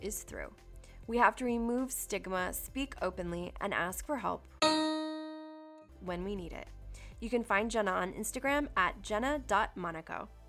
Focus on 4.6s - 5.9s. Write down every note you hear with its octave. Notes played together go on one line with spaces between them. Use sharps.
D#4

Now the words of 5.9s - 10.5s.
when we need it. You can find Jenna on Instagram at jenna.monaco.